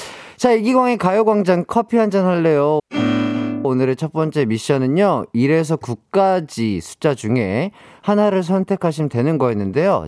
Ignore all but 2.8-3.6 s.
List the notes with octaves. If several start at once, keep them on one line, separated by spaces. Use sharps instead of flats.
A2 B3 D4